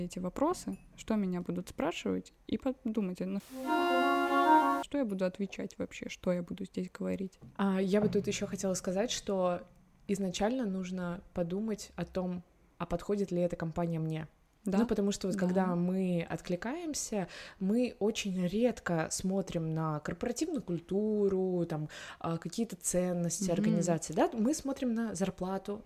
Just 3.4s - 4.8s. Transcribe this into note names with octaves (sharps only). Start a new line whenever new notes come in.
C4
D#4 F4
C#4
C4
C#4
C#4 F4
D#4
C#4